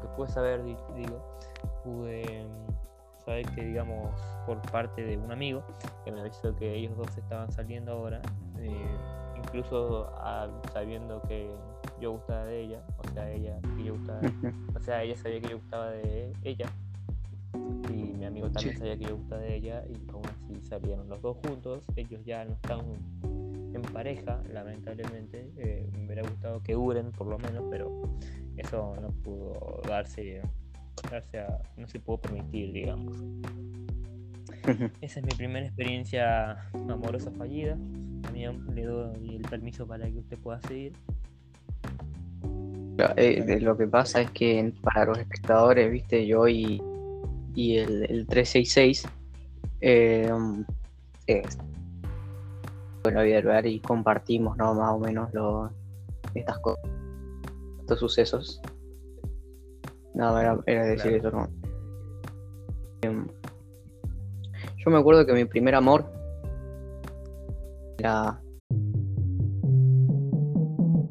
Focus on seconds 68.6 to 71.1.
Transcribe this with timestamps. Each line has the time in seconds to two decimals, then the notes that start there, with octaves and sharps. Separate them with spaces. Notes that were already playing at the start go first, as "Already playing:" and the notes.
68.71 G#2
68.94 G2
69.17 F#2
69.40 G2
69.63 C3
70.09 C#3
70.33 D3
70.55 D#3
70.79 E3
70.95 D3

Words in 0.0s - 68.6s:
que pude saber, di- digo, pude mm, saber que digamos por parte de un amigo que me avisó que ellos dos estaban saliendo ahora, eh, incluso ah, sabiendo que yo gustaba de ella, o sea, ella que yo gustaba, o sea, ella sabía que yo gustaba de ella y mi amigo también Sí. sabía que yo gustaba de ella y aún así salieron los dos juntos, ellos ya no están en pareja, lamentablemente, eh, me hubiera gustado que duren por lo menos, pero eso no pudo darse, darse a- no se pudo permitir, digamos. Esa es mi primera experiencia amorosa fallida. También le doy el permiso para que usted pueda seguir. Eh, lo que pasa es que para los espectadores, viste, yo y, y el, el 366 eh, eh, bueno, vida real y compartimos ¿no? más o menos lo, estas cosas, estos sucesos. No, era, era decir Claro. eso, ¿no? Em, yo me acuerdo que mi primer amor era